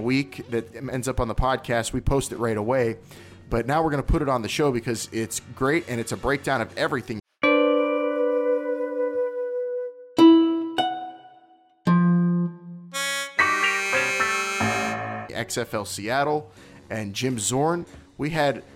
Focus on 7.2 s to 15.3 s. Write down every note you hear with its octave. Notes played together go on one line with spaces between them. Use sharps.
D4 B4 C5 D5
E4
F#5
F3
C#4
G3 D#4 F#4 C#6 D6 B6
G4 A#4
B2 C#4 C5 A5
A3 E6
A1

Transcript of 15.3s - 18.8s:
XFL Seattle and Jim Zorn. We had